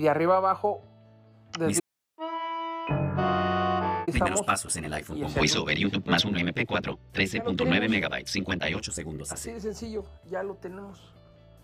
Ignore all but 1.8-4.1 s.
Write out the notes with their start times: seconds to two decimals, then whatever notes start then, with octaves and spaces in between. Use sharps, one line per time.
2.20 E4 B5
2.87 F#1 D3 D#7
3.18 F#2 F4 F#4 D#5
3.81 E3 A4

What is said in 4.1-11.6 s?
primeros pasos en el iPhone con VoiceOver YouTube más un MP4. 13.9 tenemos. megabytes. 58 segundos así de sencillo, ya lo tenemos.